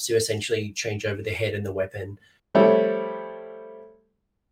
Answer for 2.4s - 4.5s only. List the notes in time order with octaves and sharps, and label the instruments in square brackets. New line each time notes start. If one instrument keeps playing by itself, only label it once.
[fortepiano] F3 G3 A3 C4 E4 C#5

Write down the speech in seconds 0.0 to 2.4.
So you essentially change over the head and the weapon